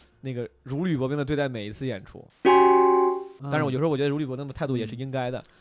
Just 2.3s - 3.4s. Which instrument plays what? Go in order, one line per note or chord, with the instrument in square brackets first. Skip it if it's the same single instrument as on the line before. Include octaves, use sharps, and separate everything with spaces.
[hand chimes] C#4 F#4 G4 G5 G#5 C6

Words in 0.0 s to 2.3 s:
那个如履薄冰的对待每一次演出。